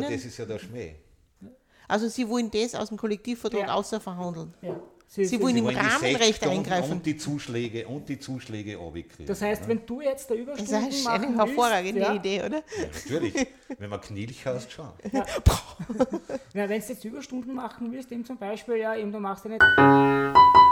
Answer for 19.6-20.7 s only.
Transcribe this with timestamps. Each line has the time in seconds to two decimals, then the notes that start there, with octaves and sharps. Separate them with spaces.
19.61 F#6
19.78 C#3
20.35 B5
20.55 B5